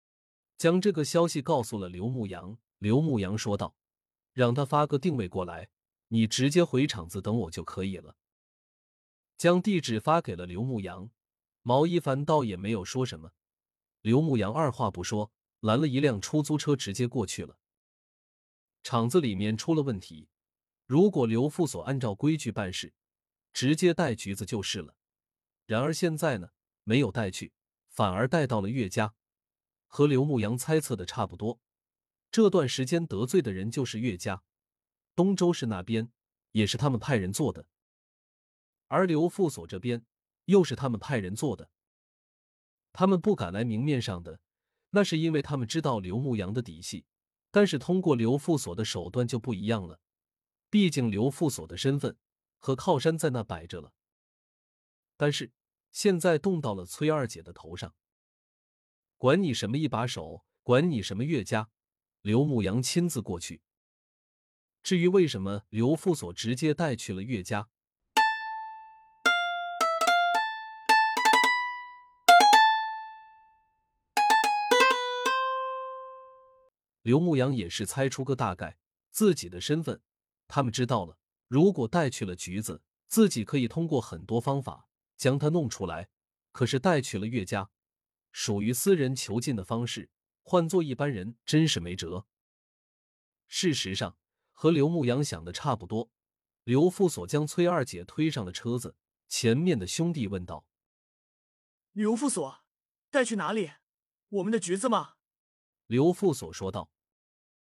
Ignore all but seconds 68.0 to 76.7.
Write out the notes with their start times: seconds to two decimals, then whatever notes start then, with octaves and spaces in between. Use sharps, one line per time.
68.17 A5
69.26 F5
69.81 E5
70.01 E5
70.07 F5
70.34 A5
70.89 A5
71.17 B5
71.25 A5
71.33 B5
71.44 B5
72.28 F5
72.40 G#5
72.53 A5
74.17 G#5
74.30 A5
74.44 G#5
74.71 B4
74.80 C5
74.90 B4
75.26 C5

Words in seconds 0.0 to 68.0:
将这个消息告诉了刘牧阳，刘牧阳说道：“让他发个定位过来，你直接回厂子等我就可以了。”将地址发给了刘牧阳，毛一凡倒也没有说什么。刘牧阳二话不说，拦了一辆出租车，直接过去了。厂子里面出了问题，如果刘副所按照规矩办事，直接带橘子就是了。然而现在呢，没有带去，反而带到了岳家，和刘牧阳猜测的差不多。这段时间得罪的人就是岳家，东周市那边也是他们派人做的，而刘副所这边又是他们派人做的。他们不敢来明面上的，那是因为他们知道刘牧阳的底细。但是通过刘副所的手段就不一样了，毕竟刘副所的身份和靠山在那摆着了。但是现在动到了崔二姐的头上，管你什么一把手，管你什么岳家，刘牧阳亲自过去。至于为什么刘副所直接带去了岳家，